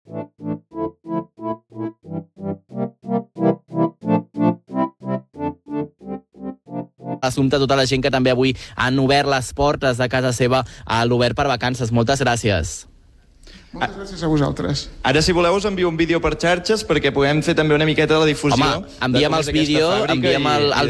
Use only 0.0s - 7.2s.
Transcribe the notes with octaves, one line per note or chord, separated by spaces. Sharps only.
A2 E3 A3 D4
A2 E3 A3 D4
E2 D3 F3 A3 E4
E2 D3 F3 A3 E4
A#2 A3 E4
A#2 A3 E4
G2 E3 G3
G2 E3 G3
C3 G3 A#3
C3 G3 A#3
C3 E3 G3 A#3 E4
C3 E3 G3 A#3 E4
A#2 F3 A3 D4
A#2 F3 A3 D4
C3 G3 C4 E4
C3 G3 C4 E4
F2 D3 A3 D4
F2 D3 A3 D4
D2 D3 G3 C4
D2 D3 G3 C4
C3 F3 A#3 D4
C3 F3 A#3 D4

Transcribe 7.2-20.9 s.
l'Assumpte, a tota la gent que també avui han obert les portes de casa seva a l'Obert per Vacances. Moltes gràcies. Moltes gràcies a vosaltres. Ara, si voleu, us envio un vídeo per xarxes perquè puguem fer també una miqueta de la difusió. Home, enviem els fàbrica enviem i- el, i el